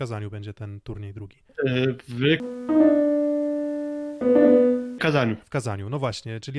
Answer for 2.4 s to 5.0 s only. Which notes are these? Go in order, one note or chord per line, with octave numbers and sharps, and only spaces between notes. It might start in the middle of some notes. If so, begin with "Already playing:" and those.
Already playing: B3
D#4
D4
B3
D4
B3